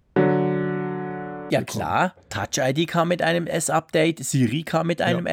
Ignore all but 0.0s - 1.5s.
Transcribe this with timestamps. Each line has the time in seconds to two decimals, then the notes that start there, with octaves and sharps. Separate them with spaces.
0.16 D3 F#3